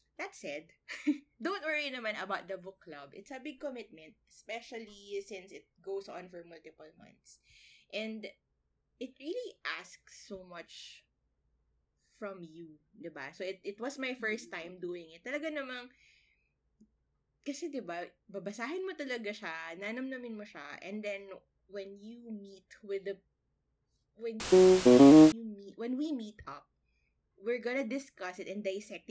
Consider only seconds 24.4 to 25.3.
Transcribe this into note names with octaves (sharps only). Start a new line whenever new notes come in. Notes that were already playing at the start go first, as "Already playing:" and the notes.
F#3
B2
C#3
D#3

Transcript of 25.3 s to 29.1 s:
you meet when we meet up, we're gonna discuss it and dissect